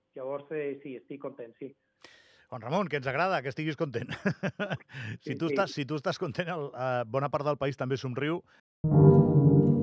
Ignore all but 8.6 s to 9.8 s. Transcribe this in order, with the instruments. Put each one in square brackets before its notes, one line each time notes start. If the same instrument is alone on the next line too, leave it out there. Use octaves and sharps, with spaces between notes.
[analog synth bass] D#3
[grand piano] G2 E3 G3 A#3 [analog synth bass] D3
[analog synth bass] D#3
C#3
[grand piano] G2 E3 G3 A#3 [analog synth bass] D3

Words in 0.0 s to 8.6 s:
Llavors, eh, sí, estic content, sí. Juan Ramon, que ens agrada que estiguis content. si, tu sí. estàs, si tu estàs content, el, eh, bona part del país també somriu,